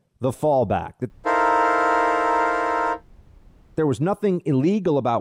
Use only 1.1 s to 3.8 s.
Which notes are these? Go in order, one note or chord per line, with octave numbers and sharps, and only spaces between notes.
D#4 E4 A4 A#4 C5 F5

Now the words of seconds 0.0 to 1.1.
the fallback. That